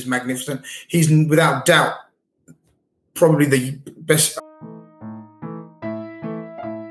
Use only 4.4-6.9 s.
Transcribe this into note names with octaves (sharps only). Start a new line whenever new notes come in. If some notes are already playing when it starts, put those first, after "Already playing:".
Already playing: D#4 D#5
E3 A3
A2
E3 A3
A2 E4 E5
E3 A3
F5
A2 E4 E5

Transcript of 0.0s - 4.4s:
is magnificent, he's without doubt probably the best.